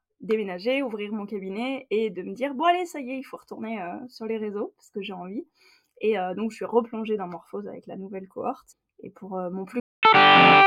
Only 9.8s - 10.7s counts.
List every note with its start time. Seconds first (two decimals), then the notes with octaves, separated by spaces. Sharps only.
10.05 A4
10.14 D3 G4
10.35 F2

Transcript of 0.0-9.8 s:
déménager, ouvrir mon cabinet et de me dire bon allez ça y est, il faut retourner euh, sur les réseaux parce que j'ai envie. Et donc je suis replongée dans Morphose avec la nouvelle cohorte et pour mon plus